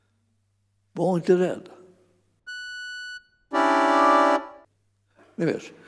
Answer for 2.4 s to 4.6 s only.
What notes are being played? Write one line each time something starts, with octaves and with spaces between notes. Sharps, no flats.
F#6
C#4 D4 E4 G4 D5